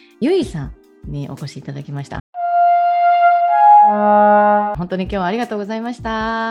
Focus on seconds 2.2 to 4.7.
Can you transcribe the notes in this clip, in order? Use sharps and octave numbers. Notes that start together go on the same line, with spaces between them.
F5
G#5
G#3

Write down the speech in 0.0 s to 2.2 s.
ゆいさんにお越しいただきました。